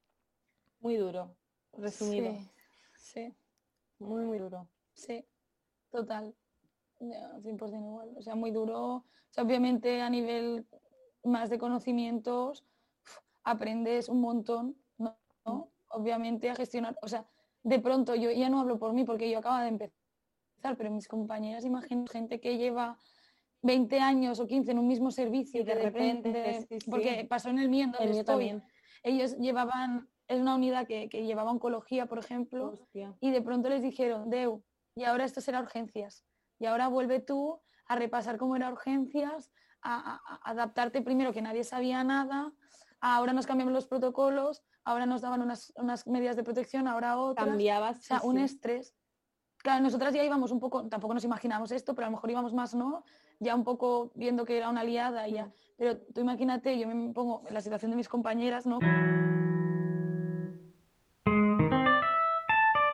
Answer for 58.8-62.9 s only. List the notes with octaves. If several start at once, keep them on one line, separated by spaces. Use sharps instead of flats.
E3 F#3
G#3
D#3
C4
D5
E5
A5
D5